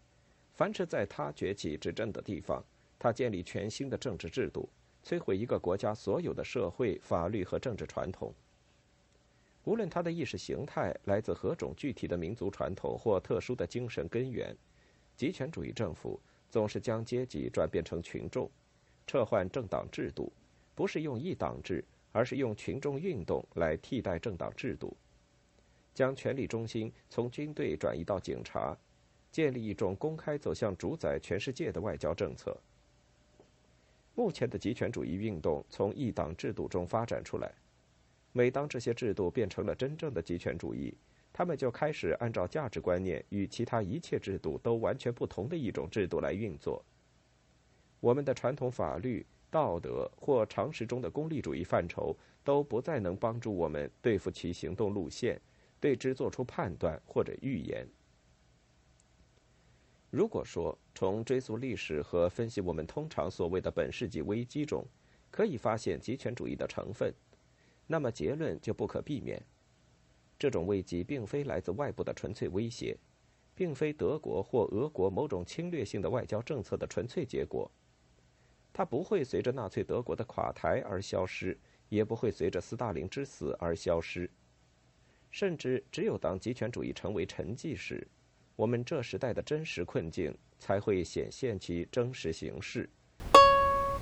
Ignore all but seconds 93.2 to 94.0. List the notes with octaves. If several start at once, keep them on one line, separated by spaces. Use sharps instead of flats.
C#5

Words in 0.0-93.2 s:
凡是在他崛起执政的地方，他建立全新的政治制度，摧毁一个国家所有的社会、法律和政治传统。无论他的意识形态来自何种具体的民族传统或特殊的精神根源，集权主义政府。总是将阶级转变成群众，撤换政党制度，不是用一党制，而是用群众运动来替代政党制度，将权力中心从军队转移到警察，建立一种公开走向主宰全世界的外交政策。目前的极权主义运动从一党制度中发展出来，每当这些制度变成了真正的极权主义。他们就开始按照价值观念与其他一切制度都完全不同的一种制度来运作。我们的传统法律、道德或常识中的功利主义范畴都不再能帮助我们对付其行动路线，对之做出判断或者预言。如果说从追溯历史和分析我们通常所谓的本世纪危机中可以发现极权主义的成分，那么结论就不可避免。这种危机并非来自外部的纯粹威胁，并非德国或俄国某种侵略性的外交政策的纯粹结果。它不会随着纳粹德国的垮台而消失，也不会随着斯大林之死而消失。甚至只有当极权主义成为沉寂时，我们这时代的真实困境才会显现其真实形式，